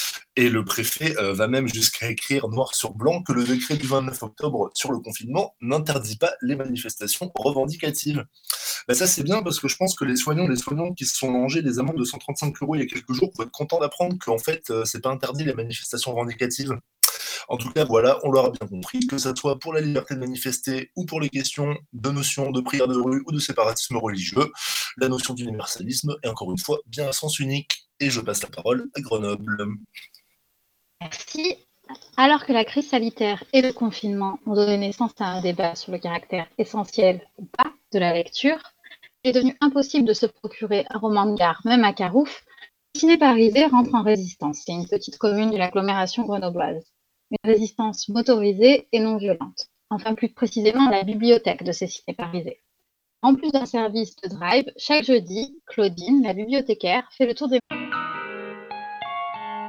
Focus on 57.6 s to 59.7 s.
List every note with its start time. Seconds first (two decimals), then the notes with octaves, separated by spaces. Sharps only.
57.71 B3 D4 D#4
57.92 E3 A#5 D#6 E6 F#6
58.14 G#3 G4 A#4 C5
58.71 G#5
59.02 F5 C#6
59.34 G#3 A5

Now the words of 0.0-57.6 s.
Et le préfet euh, va même jusqu'à écrire noir sur blanc que le décret du 29 octobre sur le confinement n'interdit pas les manifestations revendicatives. Ben ça, c'est bien parce que je pense que les soignants, les soignants qui se sont mangés des amendes de 135 euros il y a quelques jours vont être contents d'apprendre qu'en fait, c'est pas interdit les manifestations revendicatives. En tout cas, voilà, on l'aura bien compris, que ce soit pour la liberté de manifester ou pour les questions de notion de prière de rue ou de séparatisme religieux, la notion d'universalisme est encore une fois bien à sens unique. Et je passe la parole à Grenoble. Merci. Alors que la crise sanitaire et le confinement ont donné naissance à un débat sur le caractère essentiel ou pas de la lecture, il est devenu impossible de se procurer un roman de gare, même à Carouf. Ciné Parisé rentre en résistance. C'est une petite commune de l'agglomération grenobloise une résistance motorisée et non violente. Enfin, plus précisément, la bibliothèque de ces cités. En plus d'un service de drive, chaque jeudi, Claudine, la bibliothécaire, fait le tour des